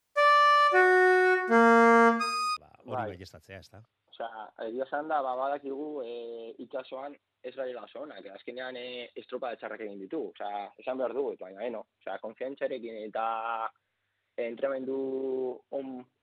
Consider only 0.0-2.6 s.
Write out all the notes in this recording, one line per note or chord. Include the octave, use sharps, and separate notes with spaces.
D5
F#4
A#3
D#6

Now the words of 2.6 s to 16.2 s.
ba, hori Bai. ez da? Osea, egia esan da, ba, badakigu e, itxasoan ez garela oso onak, azkenean e, estropa txarrak egin ditu, osea, esan behar dugu, baina eno, osea, konfiantzarekin eta entremendu on